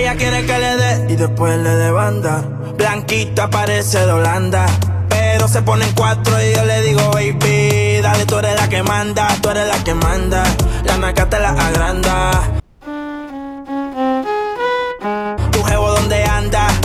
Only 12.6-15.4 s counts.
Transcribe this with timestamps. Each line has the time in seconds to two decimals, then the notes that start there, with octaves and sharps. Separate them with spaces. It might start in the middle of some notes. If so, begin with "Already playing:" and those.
12.83 D4
13.32 C#4
13.66 C#4
13.94 C4
14.25 G#4
14.57 B4
15.01 G#3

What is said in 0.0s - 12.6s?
Ella quiere que le dé y después le dé banda. Blanquita parece de Holanda. Pero se ponen cuatro y yo le digo, baby, dale, tú eres la que manda, tú eres la que manda. La naca te la agranda,